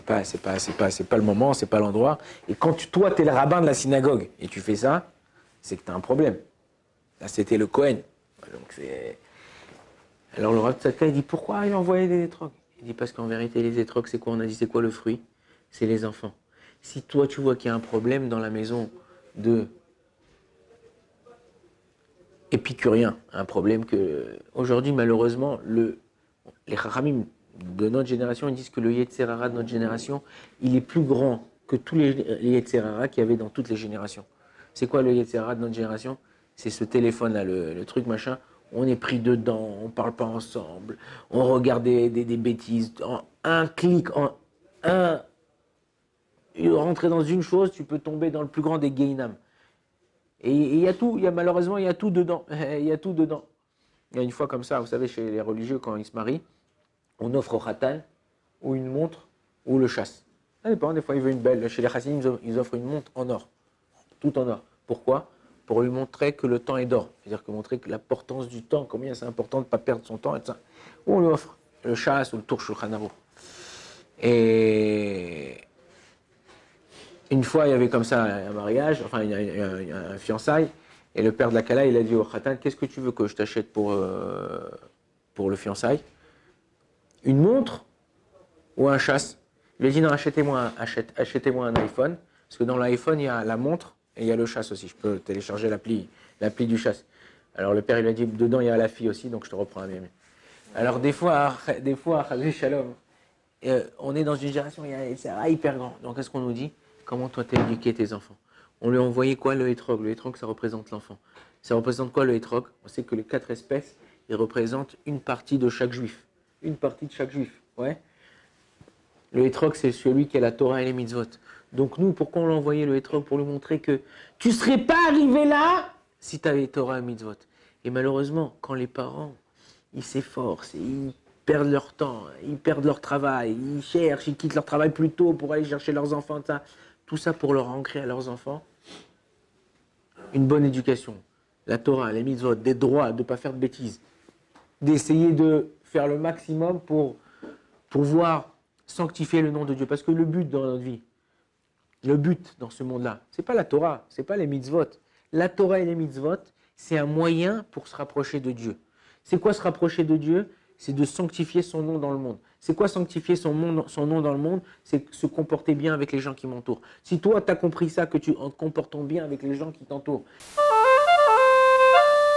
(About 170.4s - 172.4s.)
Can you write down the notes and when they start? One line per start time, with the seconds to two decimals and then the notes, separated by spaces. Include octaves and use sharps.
170.58 D5
170.71 A4
170.84 C5
170.98 D5
171.07 F5
171.18 D5
171.28 A4
171.37 C5
171.78 C5
171.94 F5
171.97 D5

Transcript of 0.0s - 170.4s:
pas, c'est pas, c'est c'est le moment, c'est pas l'endroit. Et quand toi, tu le rabbin de la synagogue et tu fais ça, c'est que tu as un problème. Là, c'était le Cohen. Alors le Rav il dit pourquoi il a envoyé des étrogues? Il dit parce qu'en vérité, les étrogues, c'est quoi? On a dit c'est quoi le fruit? C'est les enfants. Si toi, tu vois qu'il y a un problème dans la maison de épicurien, un problème que aujourd'hui, malheureusement, le, les Chachamim de notre génération, ils disent que le Yetzerara de notre génération, il est plus grand que tous les, les Yetzerara qu'il y avait dans toutes les générations. C'est quoi le Yetzirah de notre génération? C'est ce téléphone-là, le, truc machin. On est pris dedans, on parle pas ensemble, on regarde des, bêtises. En un clic, en un. Rentrer dans une chose, tu peux tomber dans le plus grand des gainam. Et il y a tout, malheureusement, il y a tout dedans. Il y a tout dedans. Il y a une fois comme ça, vous savez, chez les religieux, quand ils se marient, on offre au khatan ou une montre ou le chasse. Ça dépend, des fois, il veut une belle. Chez les chassidim, ils offrent une montre en or tout en or. Pourquoi? Pour lui montrer que le temps est d'or. C'est-à-dire que montrer que l'importance du temps, combien c'est important de ne pas perdre son temps, et ça. on lui offre le chasse ou le tour Shulchan. Et une fois, il y avait comme ça un mariage, enfin a un fiançailles, et le père de la Kala, il a dit au Khatan, qu'est-ce que tu veux que je t'achète pour, euh, pour le fiançailles? Une montre ou un chasse Il lui a dit, non, achetez-moi un, iPhone, parce que dans l'iPhone, il y a la montre et il y a le chasse aussi. Je peux télécharger l'appli, du chasse. Alors le père, il lui a dit, dedans, il y a la fille aussi, donc je te reprends un bébé. Alors des fois, des fois, euh, on est dans une génération, c'est hyper grand. Donc qu'est-ce qu'on nous dit? Comment toi t'as éduqué tes enfants? On lui a envoyé quoi le hétrog? Le hétrog, ça représente l'enfant. Ça représente quoi le hétrog? On sait que les quatre espèces, ils représentent une partie de chaque juif. Une partie de chaque juif, ouais le hétrog, c'est celui qui a la Torah et les mitzvot. Donc nous, pourquoi on l'a envoyé le hétrog Pour lui montrer que tu serais pas arrivé là si tu avais Torah et mitzvot. Et malheureusement, quand les parents, ils s'efforcent, ils perdent leur temps, ils perdent leur travail, ils cherchent, ils quittent leur travail plus tôt pour aller chercher leurs enfants, ça, tout ça pour leur ancrer à leurs enfants une bonne éducation, la Torah, les mitzvot, des droits, de ne pas faire de bêtises, d'essayer de faire le maximum pour pouvoir sanctifier le nom de Dieu. Parce que le but dans notre vie, le but dans ce monde-là, c'est pas la Torah, c'est pas les mitzvot. La Torah et les mitzvot, c'est un moyen pour se rapprocher de Dieu. C'est quoi se rapprocher de Dieu? C'est de sanctifier son nom dans le monde. C'est quoi sanctifier son, nom dans le monde? C'est se comporter bien avec les gens qui m'entourent. Si toi, tu as compris ça, que tu en te comportant bien avec les gens qui t'entourent,